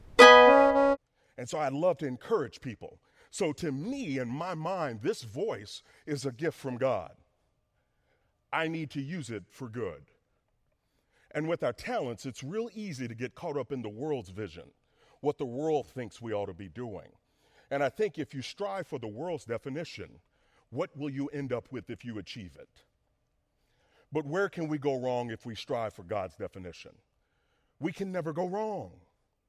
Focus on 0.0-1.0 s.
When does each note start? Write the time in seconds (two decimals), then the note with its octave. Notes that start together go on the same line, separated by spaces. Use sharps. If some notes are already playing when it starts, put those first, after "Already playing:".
0.19 B3 B4 D#5 G#5 B5
0.47 C#4
0.74 C#4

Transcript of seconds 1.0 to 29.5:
And so I love to encourage people. So to me, in my mind, this voice is a gift from God. I need to use it for good. And with our talents, it's real easy to get caught up in the world's vision, what the world thinks we ought to be doing. And I think if you strive for the world's definition, what will you end up with if you achieve it? But where can we go wrong if we strive for God's definition? We can never go wrong.